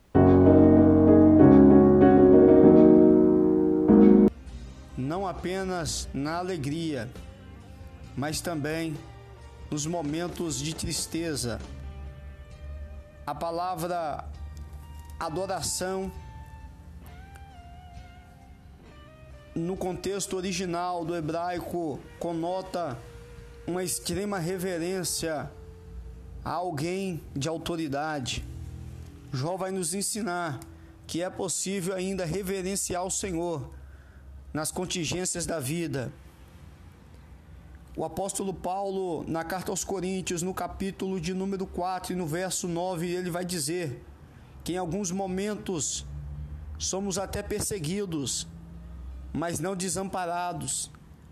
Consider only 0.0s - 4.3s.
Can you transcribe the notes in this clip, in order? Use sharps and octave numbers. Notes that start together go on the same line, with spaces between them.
F#1 F#2 C#3 C#4 F#4
A#3 D#4
A#3
D#4 G#4
C#2 C#3 G#3 C#4 F#4
C#4 F#4
C#4 F#4
C#4 F#4
A#3 D#4
A#3 D#4
D#2 D#3 F#3
G#1 G#2 F#3 A#3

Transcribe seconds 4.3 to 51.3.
não apenas na alegria, mas também nos momentos de tristeza. A palavra no contexto original do hebraico, conota uma extrema reverência a alguém de autoridade. Jó vai nos ensinar que é possível ainda reverenciar o Senhor nas contingências da vida. O apóstolo Paulo, na carta aos Coríntios, no capítulo de número 4 e no verso 9, ele vai dizer que em alguns momentos somos até perseguidos, mas não desamparados,